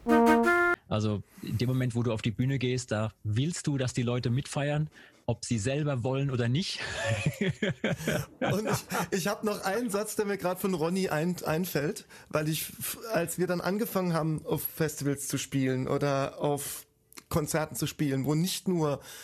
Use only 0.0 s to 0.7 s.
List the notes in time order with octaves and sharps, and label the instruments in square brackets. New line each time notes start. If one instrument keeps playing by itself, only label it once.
[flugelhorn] A#3 [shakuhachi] D#4
[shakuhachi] D#4
F4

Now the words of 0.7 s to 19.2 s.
Also in dem Moment, wo du auf die Bühne gehst, da willst du, dass die Leute mitfeiern, ob sie selber wollen oder nicht. Und ich, ich habe noch einen Satz, der mir gerade von Ronny ein, einfällt, weil ich, als wir dann angefangen haben, auf Festivals zu spielen oder auf Konzerten zu spielen, wo nicht nur